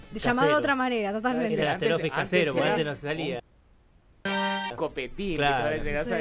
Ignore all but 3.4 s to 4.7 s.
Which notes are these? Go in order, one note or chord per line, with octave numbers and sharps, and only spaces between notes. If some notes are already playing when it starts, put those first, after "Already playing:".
G3 G4 A#5 G6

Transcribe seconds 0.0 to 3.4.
Llamado de otra manera, totalmente. Era el after office casero, porque era antes no se salía.